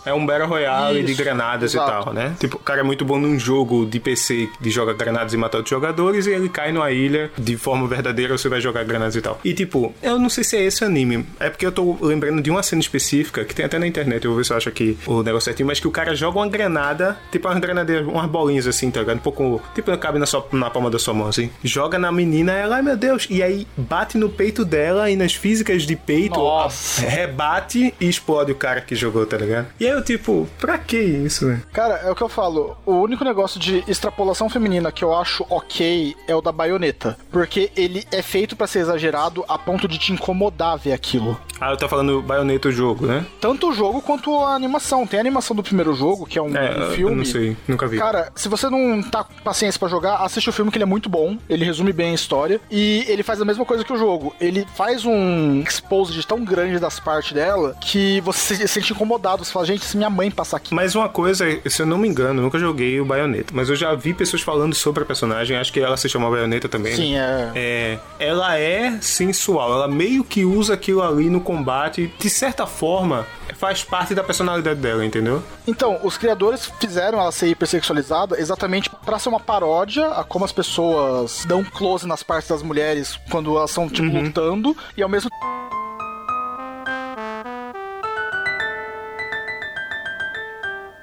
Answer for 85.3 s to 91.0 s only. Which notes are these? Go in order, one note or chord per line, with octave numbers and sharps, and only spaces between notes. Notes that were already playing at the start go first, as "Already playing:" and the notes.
Already playing: A5
B3 C6
A3 C6
D#6
B3 D#6
C4
C4 G6
A3
B3
G4
A4 E6
F#6
G4 F#6
B6
A4 A6
B6
A6
B6
A6
G6
A6
G6
G6
A4 A6
G4 G6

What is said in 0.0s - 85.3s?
É um Battle Royale de Isso, granadas exato. e tal, né? Tipo, o cara é muito bom num jogo de PC de joga granadas e outros jogadores e ele cai numa ilha de forma verdadeira, você vai jogar granadas e tal. E tipo, eu não sei se é esse anime. É porque eu tô lembrando de uma cena específica que tem até na internet, eu vou ver se eu acho aqui o negócio certinho, mas que o cara joga uma granada, tipo umas granadeiras, umas bolinhas assim, tá ligado? Um pouco, tipo, cabe na, sua, na palma da sua mão, assim. Joga na menina, ela, ai meu Deus, e aí bate no peito dela e nas físicas de peito, Nossa. rebate e explode o cara que jogou, tá ligado? E aí eu, tipo, pra que isso, né? Cara, é o que eu falo. O único negócio de extrapolação feminina que eu acho ok é o da baioneta. Porque ele é feito pra ser exagerado a ponto de te incomodar ver aquilo. Ah, eu tô falando Bayonetta o jogo, né? Tanto o jogo quanto a animação. Tem a animação do primeiro jogo, que é um, É, um eu filme. não sei, nunca vi. Cara, se você não tá com paciência pra jogar, assiste o filme que ele é muito bom. Ele resume bem a história. E ele faz a mesma coisa que o jogo. Ele faz um exposed tão grande das partes dela que você se sente incomodado. Você fala, gente, se minha mãe passar aqui. Mas uma coisa, se eu não me engano, eu nunca joguei o Bayonetta, mas eu já vi pessoas falando sobre a personagem, acho que ela se chama Bayonetta também. Sim, né? é. É, ela é sensual, ela meio que usa aquilo ali no combate, de certa forma, faz parte da personalidade dela, entendeu? Então, os criadores fizeram ela ser hipersexualizada exatamente pra ser uma paródia a como as pessoas dão close nas partes das mulheres quando elas estão, tipo, lutando, e ao mesmo